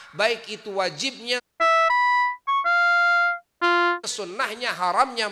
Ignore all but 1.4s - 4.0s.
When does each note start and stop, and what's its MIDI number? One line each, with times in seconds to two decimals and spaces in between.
1.60 1.88 76
1.90 2.30 83
2.48 2.60 85
2.65 3.33 77
3.62 3.92 65